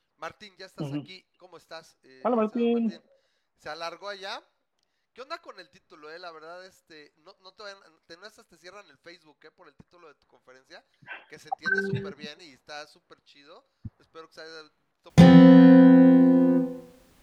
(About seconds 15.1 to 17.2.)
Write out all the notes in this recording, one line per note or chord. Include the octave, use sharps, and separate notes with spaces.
F3 B3 C4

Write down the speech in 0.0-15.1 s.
Martín, ya estás uh -huh. aquí. ¿Cómo estás? Eh, Hola, Martín. Martín. Se alargó allá. ¿Qué onda con el título, eh? La verdad, este, no, no te vayan, te, no te cierran el Facebook, eh, por el título de tu conferencia, que se entiende súper bien y está súper chido. Espero que se haya visto